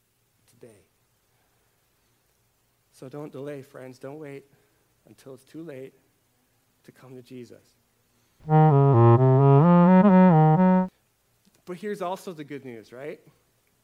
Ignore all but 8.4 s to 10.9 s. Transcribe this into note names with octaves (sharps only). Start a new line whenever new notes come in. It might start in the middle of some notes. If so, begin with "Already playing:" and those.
D#3
C#3
A#2
C3
C#3
F3
F#3
G#3
F#3
D#3
F#3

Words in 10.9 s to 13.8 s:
But here's also the good news, right?